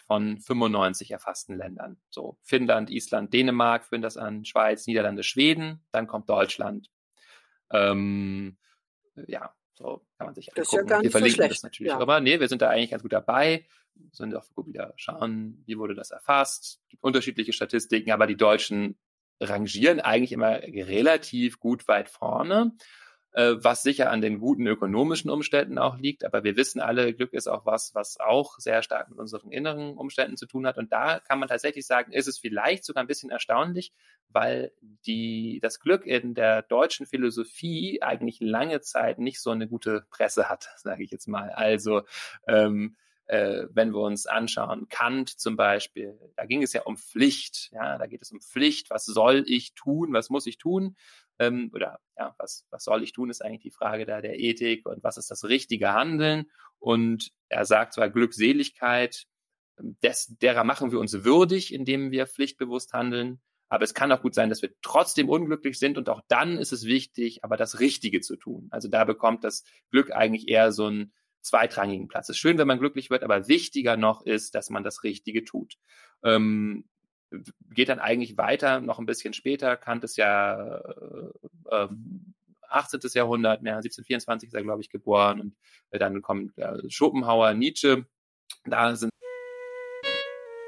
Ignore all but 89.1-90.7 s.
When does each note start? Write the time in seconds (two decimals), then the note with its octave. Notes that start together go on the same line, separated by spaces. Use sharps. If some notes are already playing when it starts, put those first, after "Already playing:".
89.22 B4
90.04 B4 C#5
90.24 B4
90.46 A#4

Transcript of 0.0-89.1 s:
von 95 erfassten Ländern. So Finnland, Island, Dänemark führen das an, Schweiz, Niederlande, Schweden, dann kommt Deutschland. Ähm, ja, so kann man sich das angucken. Ja wir verlinken so das natürlich ja. immer. Nee, wir sind da eigentlich ganz gut dabei sollen auch gut wieder schauen, wie wurde das erfasst. Es gibt unterschiedliche Statistiken, aber die Deutschen rangieren eigentlich immer relativ gut weit vorne, was sicher an den guten ökonomischen Umständen auch liegt. Aber wir wissen alle, Glück ist auch was, was auch sehr stark mit unseren inneren Umständen zu tun hat. Und da kann man tatsächlich sagen, ist es vielleicht sogar ein bisschen erstaunlich, weil die, das Glück in der deutschen Philosophie eigentlich lange Zeit nicht so eine gute Presse hat, sage ich jetzt mal. Also ähm, äh, wenn wir uns anschauen, Kant zum Beispiel, da ging es ja um Pflicht, ja, da geht es um Pflicht, was soll ich tun, was muss ich tun, ähm, oder ja, was, was soll ich tun, ist eigentlich die Frage da der Ethik und was ist das richtige Handeln? Und er sagt zwar Glückseligkeit, des, derer machen wir uns würdig, indem wir pflichtbewusst handeln, aber es kann auch gut sein, dass wir trotzdem unglücklich sind und auch dann ist es wichtig, aber das Richtige zu tun. Also da bekommt das Glück eigentlich eher so ein zweitrangigen Platz. Es ist schön, wenn man glücklich wird, aber wichtiger noch ist, dass man das Richtige tut. Ähm, geht dann eigentlich weiter, noch ein bisschen später, Kant ist ja äh, ähm, 18. Jahrhundert, ja, 1724 ist er, glaube ich, geboren und äh, dann kommt äh, Schopenhauer, Nietzsche. Da sind